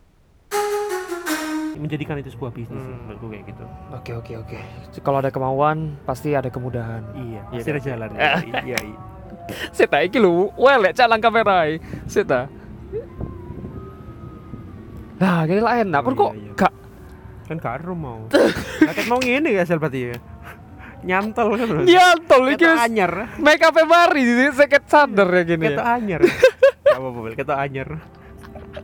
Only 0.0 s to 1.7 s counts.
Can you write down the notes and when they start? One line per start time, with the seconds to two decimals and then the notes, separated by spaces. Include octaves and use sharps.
0.52 G#4
0.71 G#4
0.90 F#4
1.09 F4
1.28 D#4